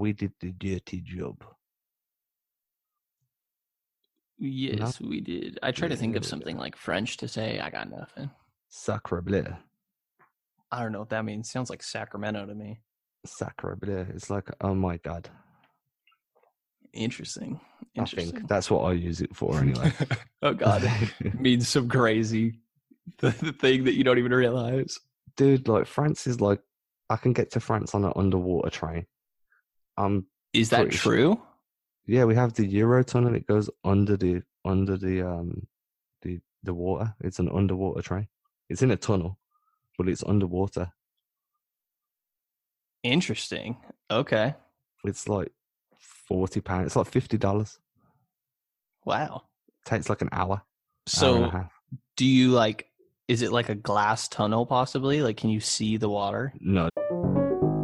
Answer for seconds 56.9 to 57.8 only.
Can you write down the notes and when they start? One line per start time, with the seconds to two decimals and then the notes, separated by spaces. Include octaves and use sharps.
56.97 D5
57.10 F3
57.23 F#1
57.36 C#4
57.50 F#4
57.62 G#1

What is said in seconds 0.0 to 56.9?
we did the dirty job. Yes, we did. I try to think of something like French to say. I got nothing. Sacre bleu. I don't know what that means. Sounds like Sacramento to me. Sacre bleu. It's like, oh my god. Interesting. I Interesting. think that's what I use it for anyway. oh God, it means some crazy the, the thing that you don't even realize. Dude, like France is like, I can get to France on an underwater train. Um, Is that true? sure. Yeah, we have the Euro tunnel. It goes under the under the um the the water. It's an underwater train. It's in a tunnel, but it's underwater. Interesting. Okay. It's like forty pounds. It's like fifty dollars. Wow. Takes like an hour. hour So, half. do you like? Is it like a glass tunnel? Possibly. Like, can you see the water? no,